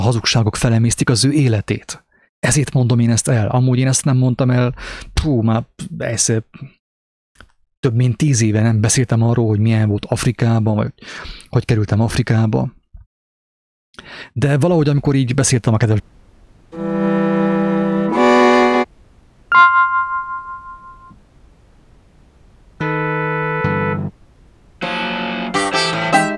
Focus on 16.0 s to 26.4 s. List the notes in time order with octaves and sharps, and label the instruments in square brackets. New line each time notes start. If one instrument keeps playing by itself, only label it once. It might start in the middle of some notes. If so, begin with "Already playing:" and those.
[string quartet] E3 G3
B3 F#4 G#4 D5
[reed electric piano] C6 F6
[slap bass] D#3 [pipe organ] A4 B4
[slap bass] G2 D3 E3
[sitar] F3 [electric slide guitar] F#3 A#3 C#5
[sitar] G2 G4
[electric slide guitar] E3 C5 [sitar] E4 G4 A4
[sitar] A2
[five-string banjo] G#3 D#4 G4 [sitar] E5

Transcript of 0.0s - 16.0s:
hazugságok felemésztik az ő életét. Ezért mondom én ezt el. Amúgy én ezt nem mondtam el, pú, már persze több mint tíz éve nem beszéltem arról, hogy milyen volt Afrikában, vagy hogy kerültem Afrikába. De valahogy, amikor így beszéltem a kedves